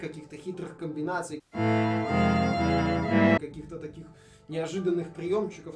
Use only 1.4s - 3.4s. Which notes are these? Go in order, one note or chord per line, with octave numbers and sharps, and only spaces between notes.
A2 E3 A3 F5
F2 C3 D#3 G#3 F5
E2 C#3 E3 G3
G#2 E3 G3 A#3 E5